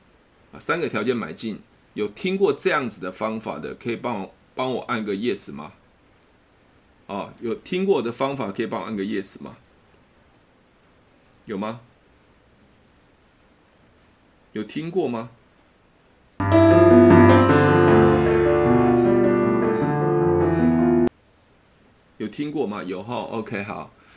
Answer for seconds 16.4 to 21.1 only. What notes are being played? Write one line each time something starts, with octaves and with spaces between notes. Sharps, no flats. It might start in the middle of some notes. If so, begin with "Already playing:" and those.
Already playing: G2
E4
F3
B3
G2
C4
D3
F3
D2
F4
A3
D4
B2
F4
G3
D4
A2
A3
D3
F3
F2
E3
B3
F4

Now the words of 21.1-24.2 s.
有听过吗？有哈，OK，好。